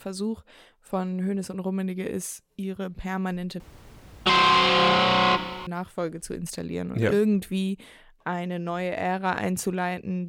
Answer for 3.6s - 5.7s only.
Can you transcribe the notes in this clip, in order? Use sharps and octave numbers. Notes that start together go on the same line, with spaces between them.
F#3 C5